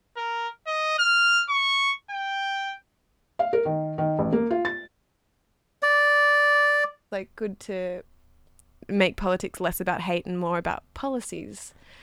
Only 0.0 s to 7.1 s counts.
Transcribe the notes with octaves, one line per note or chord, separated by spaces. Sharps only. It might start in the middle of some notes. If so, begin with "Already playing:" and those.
A#4
D#5
F6
C#6
G5
F5
A#4
D#3
D#3
A1
A#3
F4
A6
D5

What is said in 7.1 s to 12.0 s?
like good to make politics less about hate and more about policies.